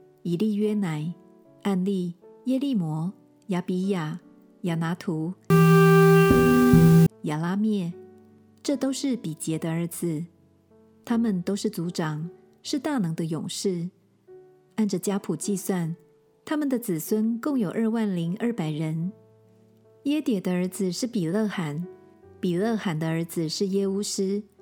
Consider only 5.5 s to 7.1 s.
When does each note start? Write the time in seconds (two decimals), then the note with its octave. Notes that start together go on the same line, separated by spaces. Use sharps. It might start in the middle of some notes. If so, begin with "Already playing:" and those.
Already playing: E3 G4
6.30 B3
6.73 E3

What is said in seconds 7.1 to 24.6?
亚拉灭，这都是比杰的儿子。他们都是族长，是大能的勇士。按着家谱计算，他们的子孙共有二万零二百人。耶迭的儿子是比勒罕。比勒罕的儿子是耶乌斯、